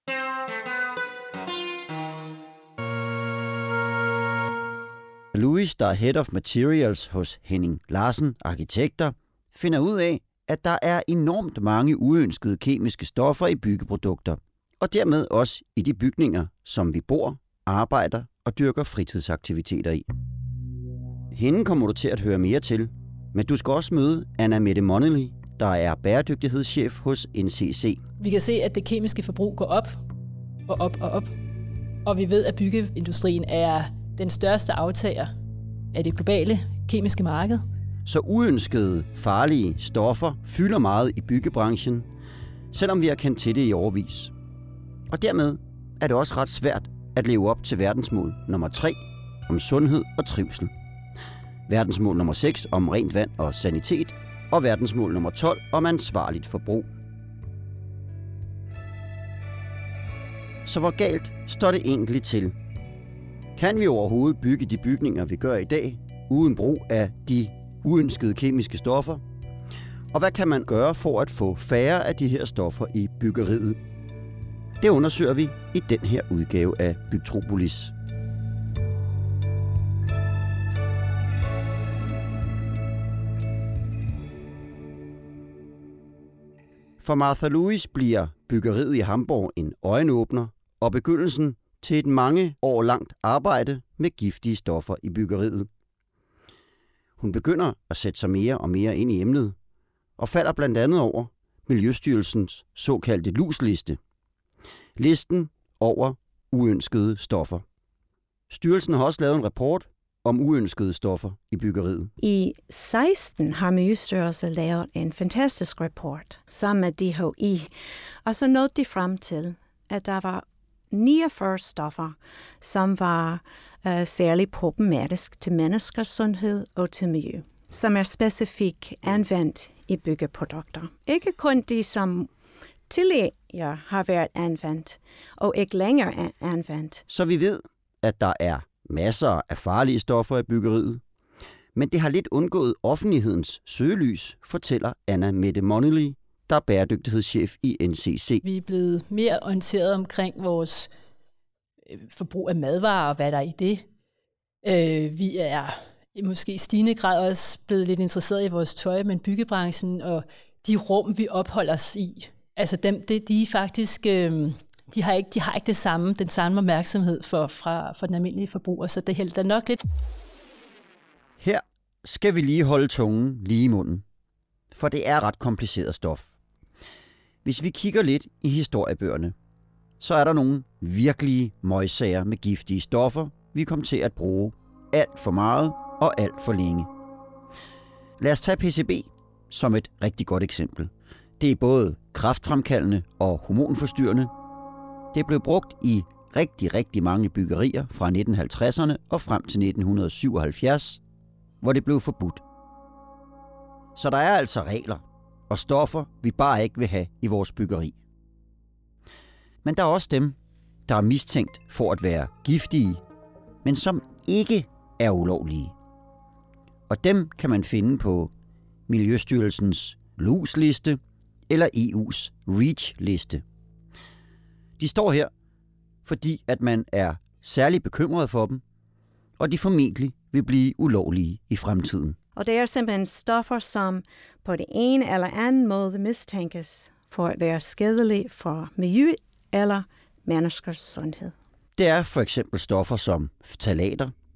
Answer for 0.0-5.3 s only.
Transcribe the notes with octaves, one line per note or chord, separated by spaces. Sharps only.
C4
A3
B3
B4
F#2
F4
D#3
A#2 C#5 F6
A#4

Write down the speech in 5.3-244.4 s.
Lewis, der er Head of Materials hos Henning Larsen Arkitekter, finder ud af, at der er enormt mange uønskede kemiske stoffer i byggeprodukter, og dermed også i de bygninger, som vi bor, arbejder og dyrker fritidsaktiviteter i. Hende kommer du til at høre mere til, men du skal også møde Anna Mette Monnelly, der er bæredygtighedschef hos NCC. Vi kan se, at det kemiske forbrug går op og op og op. Og vi ved, at byggeindustrien er den største aftager af det globale kemiske marked. Så uønskede, farlige stoffer fylder meget i byggebranchen, selvom vi har kendt til det i overvis. Og dermed er det også ret svært at leve op til verdensmål nummer 3 om sundhed og trivsel. Verdensmål nummer 6 om rent vand og sanitet, og verdensmål nummer 12 om ansvarligt forbrug. Så hvor galt står det egentlig til? Kan vi overhovedet bygge de bygninger, vi gør i dag, uden brug af de uønskede kemiske stoffer? Og hvad kan man gøre for at få færre af de her stoffer i byggeriet? Det undersøger vi i den her udgave af Bygtropolis. For Martha Lewis bliver byggeriet i Hamburg en øjenåbner og begyndelsen til et mange år langt arbejde med giftige stoffer i byggeriet. Hun begynder at sætte sig mere og mere ind i emnet, og falder blandt andet over Miljøstyrelsens såkaldte lusliste. Listen over uønskede stoffer. Styrelsen har også lavet en rapport om uønskede stoffer i byggeriet. I 16 har Miljøstyrelsen lavet en fantastisk rapport sammen med DHI, og så nåede de frem til, at der var 49 stoffer, som var uh, særligt problematisk til menneskers sundhed og til miljø, som er specifikt anvendt i byggeprodukter. Ikke kun de, som tidligere har været anvendt, og ikke længere er anvendt. Så vi ved, at der er masser af farlige stoffer i byggeriet, men det har lidt undgået offentlighedens søgelys, fortæller Anna Mette Monnelly, der er bæredygtighedschef i NCC. Vi er blevet mere orienteret omkring vores øh, forbrug af madvarer og hvad der er i det. Øh, vi er i måske stigende grad også blevet lidt interesseret i vores tøj, men byggebranchen og de rum, vi opholder os i. Altså dem, det, de er faktisk... Øh, de har ikke, de har ikke det samme, den samme opmærksomhed for, fra, for den almindelige forbruger, så det hælder nok lidt. Her skal vi lige holde tungen lige i munden, for det er ret kompliceret stof. Hvis vi kigger lidt i historiebøgerne, så er der nogle virkelige møgsager med giftige stoffer, vi kom til at bruge alt for meget og alt for længe. Lad os tage PCB som et rigtig godt eksempel. Det er både kraftfremkaldende og hormonforstyrrende, det blev brugt i rigtig, rigtig mange byggerier fra 1950'erne og frem til 1977, hvor det blev forbudt. Så der er altså regler og stoffer, vi bare ikke vil have i vores byggeri. Men der er også dem, der er mistænkt for at være giftige, men som ikke er ulovlige. Og dem kan man finde på Miljøstyrelsens LUS-liste eller EU's REACH-liste. De står her, fordi at man er særlig bekymret for dem, og de formentlig vil blive ulovlige i fremtiden. Og det er simpelthen stoffer, som på det ene eller anden måde mistænkes for at være skadelige for miljø eller menneskers sundhed. Det er for eksempel stoffer som ftalater,